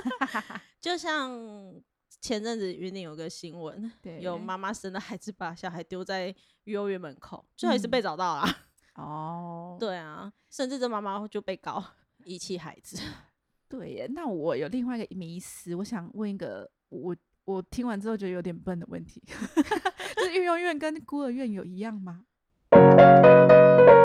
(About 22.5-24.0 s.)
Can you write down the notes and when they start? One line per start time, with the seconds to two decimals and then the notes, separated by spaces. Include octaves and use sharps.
22.72 C#3 F#3 A#3 A#4 C#5
22.98 C#5 F5
23.23 B4 D#5
23.49 B4 D#5
23.78 B4
23.87 A#4 C#5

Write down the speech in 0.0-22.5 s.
就像前阵子云林有个新闻，有妈妈生的孩子把小孩丢在幼儿园门口，最后也是被找到了。哦， 对啊，甚至这妈妈就被告遗弃孩子。对耶，那我有另外一个迷思，我想问一个我我听完之后觉得有点笨的问题，就是育幼院跟孤儿院有一样吗？